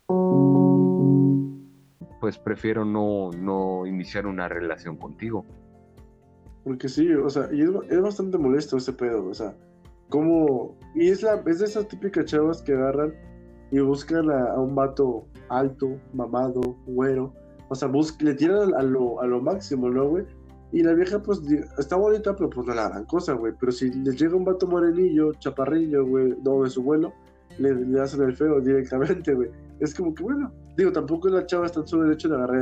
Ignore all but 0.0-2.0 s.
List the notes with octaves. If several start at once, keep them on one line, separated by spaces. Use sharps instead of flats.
F#3
C#3
F#3
F#3
C#3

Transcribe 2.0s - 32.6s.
pues prefiero no, no iniciar una relación contigo. Porque sí, o sea, y es, bastante molesto ese pedo, o sea, como, y es, la, es de esas típicas chavas que agarran y buscan a, un vato alto, mamado, güero, o sea, le tiran a lo, a lo máximo, ¿no, güey? Y la vieja, pues, está bonita, pero pues no la gran cosa, güey. Pero si les llega un vato morenillo, chaparrillo, güey, no de su vuelo, le, hacen el feo directamente, güey. Es como que, bueno, digo, tampoco la chava está en su derecho de agarrar y